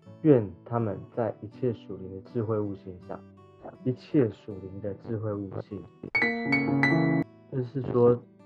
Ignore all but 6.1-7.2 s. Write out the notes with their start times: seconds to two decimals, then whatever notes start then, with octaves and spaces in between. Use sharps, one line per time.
6.15 C#7
6.22 A#3 B6
6.45 C#3
6.52 C#7
6.68 C#3
6.83 B6
6.90 E3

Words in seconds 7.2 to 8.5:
就是说